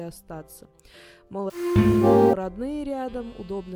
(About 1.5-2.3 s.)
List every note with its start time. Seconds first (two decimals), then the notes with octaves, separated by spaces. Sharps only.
1.52 F4
1.75 G#2 A3
2.02 A#3 C#4 G4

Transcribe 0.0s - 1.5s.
остаться. Мол,